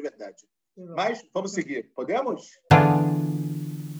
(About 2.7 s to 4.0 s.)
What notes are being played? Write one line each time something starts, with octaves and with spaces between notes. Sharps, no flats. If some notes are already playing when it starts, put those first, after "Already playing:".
D3 E3 B3 D4 F4 G#4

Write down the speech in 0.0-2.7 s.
verdade. Mas vamos seguir. Podemos?